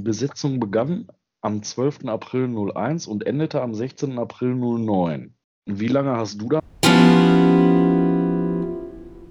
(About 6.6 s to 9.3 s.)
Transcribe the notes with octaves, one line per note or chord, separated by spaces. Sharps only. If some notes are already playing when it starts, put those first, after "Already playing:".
F3 B3 C#4 E4 F4 G4